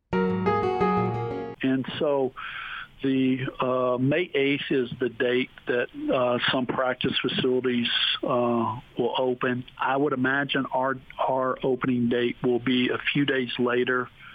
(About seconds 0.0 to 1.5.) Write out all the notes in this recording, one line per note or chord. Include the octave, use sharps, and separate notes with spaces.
F#3 A#4
G#2
A#3 G#4
F#4
F#3 G#4
A#2
A#3
C#4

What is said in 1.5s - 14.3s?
And so, the uh, May 8th is the date that uh, some practice facilities uh, will open. I would imagine our our opening date will be a few days later